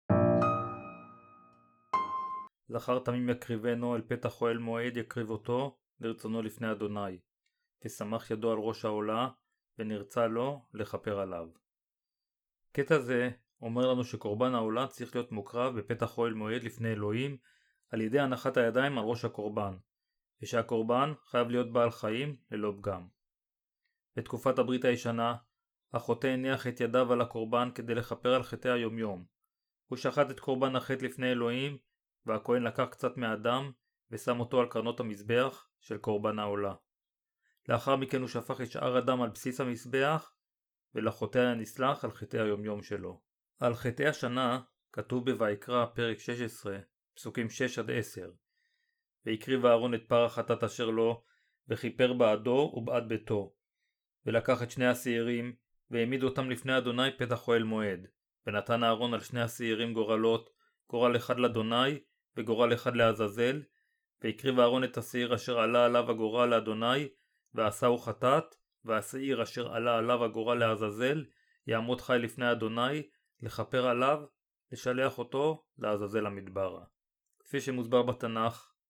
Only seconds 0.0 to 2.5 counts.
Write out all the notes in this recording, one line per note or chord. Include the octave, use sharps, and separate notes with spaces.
A#1
D#6
C6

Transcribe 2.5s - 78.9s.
זכר תמים יקריבנו אל פתח אוהל מועד יקריב אותו לרצונו לפני אדוני ושמח ידו על ראש העולה ונרצה לו לכפר עליו. קטע זה אומר לנו שקורבן העולה צריך להיות מוקרב בפתח אוהל מועד לפני אלוהים על ידי הנחת הידיים על ראש הקורבן, ושהקורבן חייב להיות בעל חיים ללא פגם. בתקופת הברית הישנה, החוטא הניח את ידיו על הקורבן כדי לכפר על חטאי היומיום. הוא שחט את קורבן החטא לפני אלוהים, והכהן לקח קצת מהדם ושם אותו על קרנות המזבח של קורבן העולה. לאחר מכן הוא שפך את שאר הדם על בסיס המזבח, ולחוטא היה נסלח על חטאי היומיום שלו. על חטאי השנה כתוב בויקרא פרק 16 פסוקים 6-10 והקריב אהרון את פר החטאת אשר לו וכיפר בעדו ובעד ביתו ולקח את שני השעירים והעמיד אותם לפני אדוני פתח אוהל מועד ונתן אהרון על שני השעירים גורלות גורל אחד לאדוני וגורל אחד לעזאזל והקריב אהרון את השעיר אשר עלה עליו הגורל לאדוני ועשהו חטאת והשעיר אשר עלה עליו הגורל לעזאזל יעמוד חי לפני אדוני לכפר עליו, לשלח אותו לעזאזל המדבר. כפי שמוסבר בתנ"ך,